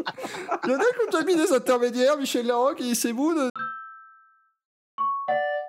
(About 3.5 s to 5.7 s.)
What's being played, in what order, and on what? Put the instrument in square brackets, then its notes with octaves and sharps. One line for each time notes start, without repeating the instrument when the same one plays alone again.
[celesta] E6 G6
C#6
[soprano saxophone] D5 [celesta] F#5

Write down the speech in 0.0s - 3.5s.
Il y en a qui ont déjà mis des intermédiaires, Michel Larocque et c'est vous.